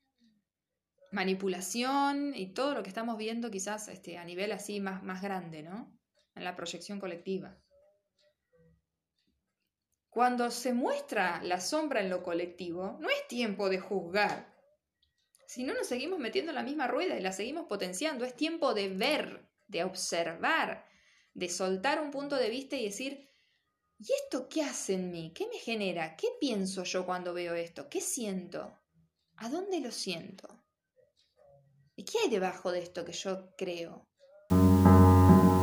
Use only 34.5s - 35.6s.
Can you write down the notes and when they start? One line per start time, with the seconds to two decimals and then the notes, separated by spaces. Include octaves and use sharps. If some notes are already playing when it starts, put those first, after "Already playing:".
Already playing: F#2 G3
34.85 F#2
35.29 F#2